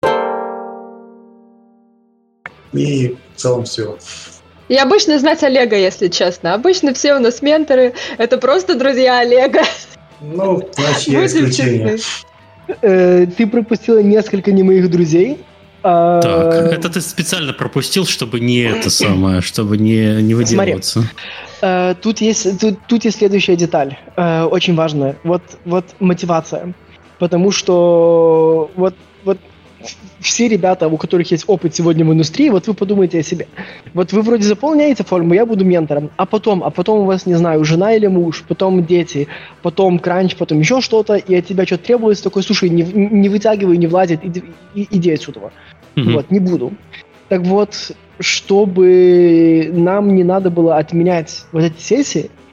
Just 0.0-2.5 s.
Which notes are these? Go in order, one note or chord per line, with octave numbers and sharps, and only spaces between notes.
G3 A#3 A4 C5